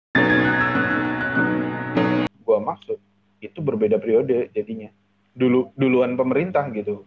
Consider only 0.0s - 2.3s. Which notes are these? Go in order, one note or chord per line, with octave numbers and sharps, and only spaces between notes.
B1 B2 F#3 A6
G#6
F#6
E6
B1 B2 F#3 F#6
F#6
F#6
F#6
B1 B2 F#3 F#6
B1 B2 F#3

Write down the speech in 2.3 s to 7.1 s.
gua maksud itu berbeda periode jadinya. Dulu duluan pemerintah gitu.